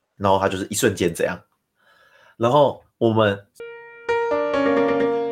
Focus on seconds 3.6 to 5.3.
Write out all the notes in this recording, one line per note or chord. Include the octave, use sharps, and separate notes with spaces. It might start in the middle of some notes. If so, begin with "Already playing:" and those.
Already playing: A#4
A#4
D4
C#4
A#3
A#3
A#3
A#3